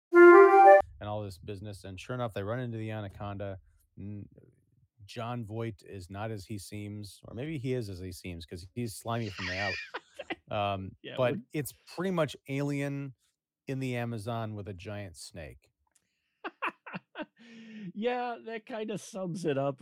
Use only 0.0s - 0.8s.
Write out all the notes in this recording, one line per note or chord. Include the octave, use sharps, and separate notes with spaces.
F4
G4
G5
D5